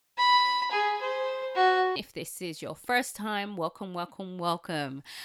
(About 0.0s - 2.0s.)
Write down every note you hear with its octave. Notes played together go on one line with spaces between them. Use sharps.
B5
G#4
C5
F#4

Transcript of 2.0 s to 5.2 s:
If this is your first time, welcome, welcome, welcome.